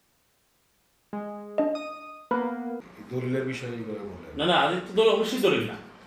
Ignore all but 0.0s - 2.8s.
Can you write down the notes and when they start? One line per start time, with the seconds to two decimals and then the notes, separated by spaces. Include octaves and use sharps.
1.13 G#3
1.58 D4 D#5
1.75 D#6
2.31 A#3 B3 B4 B5